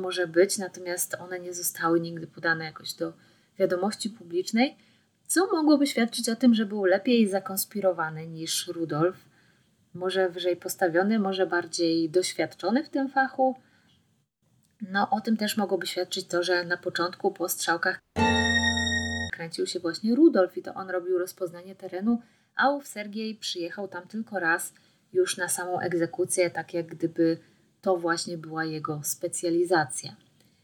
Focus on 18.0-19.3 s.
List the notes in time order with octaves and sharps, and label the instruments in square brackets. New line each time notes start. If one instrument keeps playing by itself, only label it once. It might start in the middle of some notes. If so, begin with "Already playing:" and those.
[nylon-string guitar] F2 A#3 A5 [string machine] A#6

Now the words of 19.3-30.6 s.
kręcił się właśnie Rudolf i to on robił rozpoznanie terenu, a ów Sergiej przyjechał tam tylko raz już na samą egzekucję, tak jak gdyby to właśnie była jego specjalizacja.